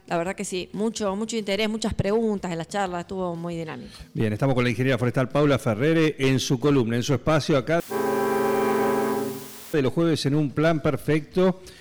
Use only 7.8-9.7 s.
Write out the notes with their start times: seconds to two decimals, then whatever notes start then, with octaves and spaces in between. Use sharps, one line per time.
7.91 A2 C#3 C4 G4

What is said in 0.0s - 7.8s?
La verdad que sí, mucho, mucho interés, muchas preguntas en las charlas, estuvo muy dinámico. Bien, estamos con la ingeniera forestal Paula Ferrere en su columna, en su espacio acá